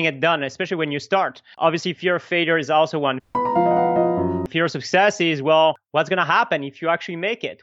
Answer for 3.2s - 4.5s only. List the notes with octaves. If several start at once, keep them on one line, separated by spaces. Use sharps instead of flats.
B3 B5
A#5
F3 F5
D#5
F#5
B3 F5
F3 D#5
F#2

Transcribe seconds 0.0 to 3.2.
it done, especially when you start. Obviously, fear of failure is also one.